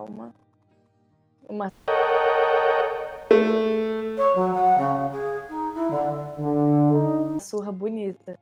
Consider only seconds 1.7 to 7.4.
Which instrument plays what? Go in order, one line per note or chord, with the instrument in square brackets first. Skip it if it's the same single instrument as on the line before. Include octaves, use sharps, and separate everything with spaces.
[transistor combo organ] A4 A#4 C#5 D#5 F#5 G5
[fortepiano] A3
[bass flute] C#5
F#3
F#5
C#3
G#4
D#4
E4
D3
[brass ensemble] D3
D#4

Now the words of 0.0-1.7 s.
uma uma